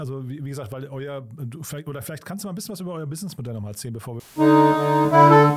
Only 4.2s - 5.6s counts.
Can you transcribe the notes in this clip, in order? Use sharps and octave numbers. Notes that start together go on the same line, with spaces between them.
D3 D#4
D3
D3 E4
A4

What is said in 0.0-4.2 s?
Also, wie, wie, gesagt, weil euer, oder vielleicht kannst du mal ein bisschen was über euer Businessmodell nochmal erzählen, bevor wir